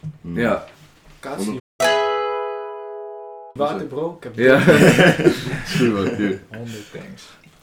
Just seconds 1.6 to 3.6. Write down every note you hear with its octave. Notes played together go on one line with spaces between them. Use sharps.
G#4 B4 E5